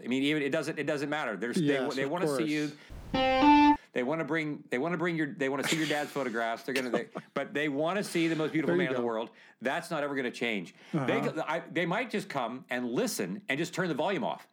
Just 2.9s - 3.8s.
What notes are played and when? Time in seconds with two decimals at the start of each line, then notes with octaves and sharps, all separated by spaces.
3.15 C4
3.42 D4